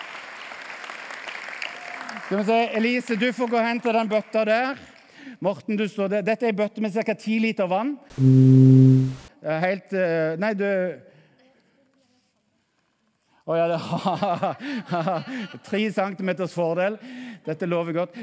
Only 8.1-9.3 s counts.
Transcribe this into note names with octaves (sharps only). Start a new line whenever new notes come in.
C3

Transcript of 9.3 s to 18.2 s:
Helt uh, Nei, du å oh, ja, det Tre centimeters fordel. Dette lover godt.